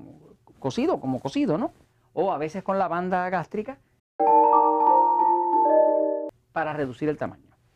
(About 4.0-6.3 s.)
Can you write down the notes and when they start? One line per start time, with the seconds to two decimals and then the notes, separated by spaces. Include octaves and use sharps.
4.20 D#4 A#4 D5 G5
4.27 A5
4.44 A#5
4.52 D#4 A#4 D5 D6
4.80 A5
4.86 F4 C5 A#5
5.19 F4 C5 A5
5.53 D#4 G4 A#4 A5
5.65 D5
5.69 D#5
5.87 D#4 G4 A#4